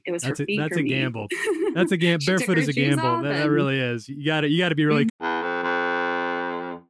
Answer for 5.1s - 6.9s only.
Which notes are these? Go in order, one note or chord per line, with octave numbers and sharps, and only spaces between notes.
E2
F2
F2